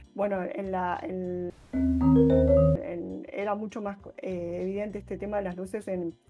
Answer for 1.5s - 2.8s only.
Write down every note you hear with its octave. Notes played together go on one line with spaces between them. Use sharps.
D#2 C4
D#3 C4
A#4
D#2 C5
C#5
D#3